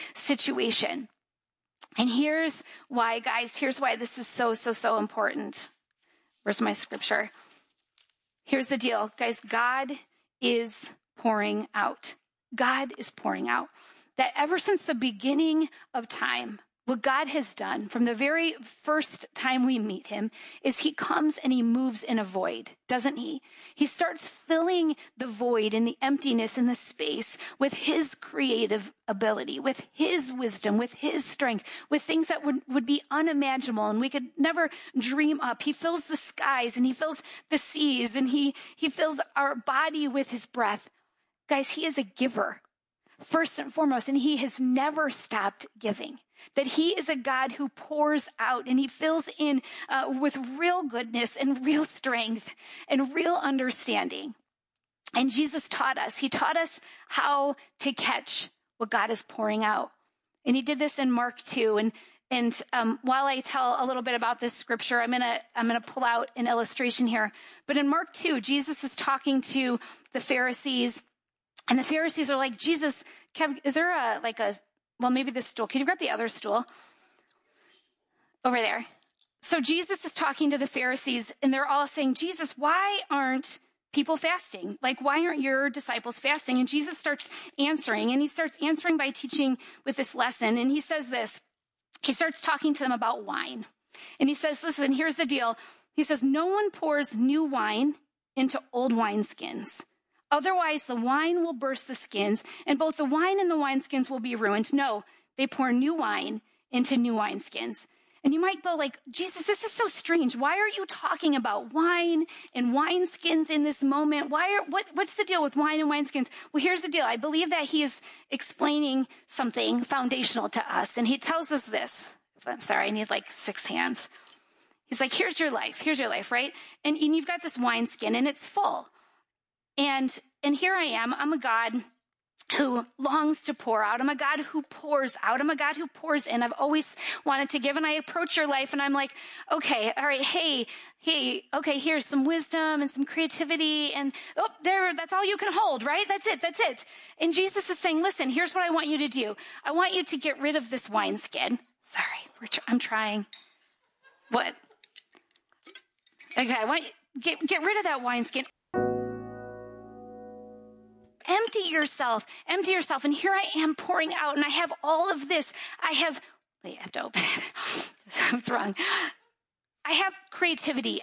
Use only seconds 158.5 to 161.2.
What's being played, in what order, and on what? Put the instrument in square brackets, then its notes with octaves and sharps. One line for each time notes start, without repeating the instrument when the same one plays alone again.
[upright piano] A1 B3 F#4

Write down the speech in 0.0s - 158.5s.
situation. And here's why, guys, here's why this is so, so, so important. Where's my scripture? Here's the deal, guys. God is pouring out. God is pouring out. That ever since the beginning of time, what God has done from the very first time we meet him is he comes and he moves in a void, doesn't he? He starts filling the void and the emptiness and the space with his creative ability, with his wisdom, with his strength, with things that would, would be unimaginable and we could never dream up. He fills the skies and he fills the seas and he, he fills our body with his breath. Guys, he is a giver first and foremost, and he has never stopped giving. That he is a God who pours out and he fills in uh, with real goodness and real strength and real understanding. And Jesus taught us, he taught us how to catch what God is pouring out. And he did this in Mark 2. And, and um, while I tell a little bit about this scripture, I'm gonna I'm gonna pull out an illustration here. But in Mark 2, Jesus is talking to the Pharisees and the Pharisees are like, Jesus, Kev, is there a, like a, well, maybe this stool. Can you grab the other stool? Over there. So Jesus is talking to the Pharisees and they're all saying, Jesus, why aren't people fasting? Like, why aren't your disciples fasting? And Jesus starts answering and he starts answering by teaching with this lesson. And he says this, he starts talking to them about wine. And he says, listen, here's the deal. He says, no one pours new wine into old wineskins. Otherwise, the wine will burst the skins, and both the wine and the wineskins will be ruined. No, they pour new wine into new wineskins. And you might go like, Jesus, this is so strange. Why are you talking about wine and wineskins in this moment? Why are, what, what's the deal with wine and wineskins? Well, here's the deal. I believe that he is explaining something foundational to us. And he tells us this. I'm sorry, I need like six hands. He's like, here's your life. Here's your life, right? And, and you've got this wineskin and it's full. And, and here I am. I'm a God who longs to pour out. I'm a God who pours out. I'm a God who pours in. I've always wanted to give. And I approach your life and I'm like, okay, all right, hey, hey, okay, here's some wisdom and some creativity. And oh, there, that's all you can hold, right? That's it. That's it. And Jesus is saying, listen, here's what I want you to do. I want you to get rid of this wineskin. Sorry, tr- I'm trying. What? Okay, I want you, Get, get rid of that wineskin.